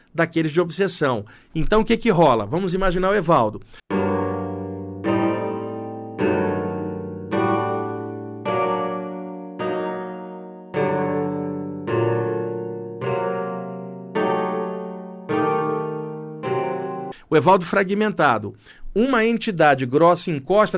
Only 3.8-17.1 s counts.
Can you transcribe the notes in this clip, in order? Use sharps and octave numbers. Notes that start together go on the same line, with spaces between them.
G2 F#3 A#3
A2 G3 C4 D#4
G2 D#3 F#3 A3
A2 G3 D4 F#4
F#3 A#3 D4
F#3 A#3 D#4
G2 D3 F#3
A#2 F#3 A3
C3 F#3 A#3
F#3 A3 D#4 G4
D#3 A3 D#4 G4
C3 F#3 C4